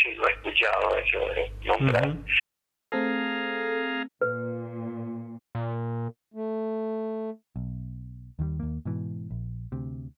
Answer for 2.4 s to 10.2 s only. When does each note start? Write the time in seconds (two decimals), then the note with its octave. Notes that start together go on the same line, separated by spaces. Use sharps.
2.92 A3 C4 G#4 A4 F5 A#5
4.21 A#2 B4
5.55 A#2
6.34 A3
7.56 B1
8.39 D#2 D#3 F3 G3
8.60 D#2 A#3
8.85 G#2 B2 E3
9.31 A#1
9.72 D2 C3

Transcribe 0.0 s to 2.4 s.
si lo he escuchado eso de nombrar,